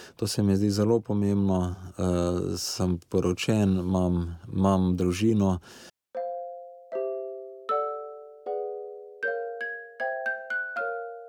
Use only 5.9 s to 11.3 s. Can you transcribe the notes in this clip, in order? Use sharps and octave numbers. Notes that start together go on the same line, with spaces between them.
C5 F5
G4 C5 E5
A4 D5 F#5 E6
G#4 B4 D5 F#5
A#4 C#5 F5 G6
G#6
C5 E5 G5 G#6
G6
F#6
A#4 C#5 F5 F6